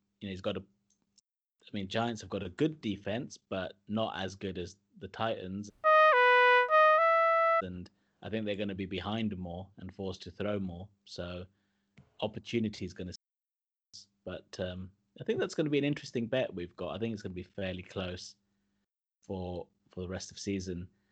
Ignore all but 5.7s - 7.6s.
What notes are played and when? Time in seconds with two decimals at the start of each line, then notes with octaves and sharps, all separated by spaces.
5.85 D#5
6.13 B4
6.70 D#5
6.98 E5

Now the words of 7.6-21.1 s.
and I think they're going to be behind more and forced to throw more. So opportunity is going to. But um, I think that's going to be an interesting bet we've got. I think it's going to be fairly close for for the rest of season,